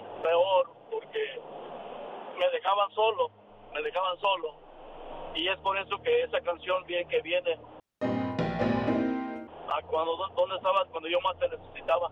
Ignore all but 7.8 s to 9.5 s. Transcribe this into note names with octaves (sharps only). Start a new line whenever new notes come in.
G2 A#2 C4 D#5
A#1 G5
G#1 D#2 A#2 C5 D5
A#3 C4 D#4 E4 G4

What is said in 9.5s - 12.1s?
a cuando dónde estabas cuando yo más te necesitaba.